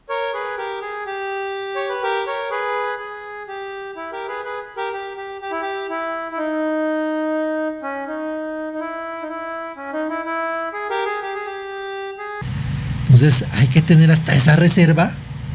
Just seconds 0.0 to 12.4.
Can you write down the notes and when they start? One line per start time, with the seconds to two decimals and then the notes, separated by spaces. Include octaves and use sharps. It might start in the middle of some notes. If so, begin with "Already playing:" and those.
0.09 A#4 C#5
0.34 G#4 B4
0.57 G4 A#4
0.82 G#4
1.06 G4
1.75 C#5
1.89 B4
2.02 G4 A#4
2.27 A#4 C#5
2.51 G#4 B4
2.99 G#4
3.48 G4
3.96 E4
4.12 G4 A#4
4.28 G#4 B4
4.44 G#4 B4
4.77 G4 A#4
4.93 G4
5.17 G4
5.42 G4
5.51 E4
5.61 G4
5.89 E4
6.32 E4
6.38 D#4
7.83 C#4
8.07 D#4
8.73 D#4
8.80 E4
9.22 D#4
9.29 E4
9.76 C#4
9.93 D#4
10.09 E4
10.25 E4
10.73 G#4
10.90 G4 A#4
11.05 G#4
11.22 G4
11.34 G#4
11.46 G4
12.18 G#4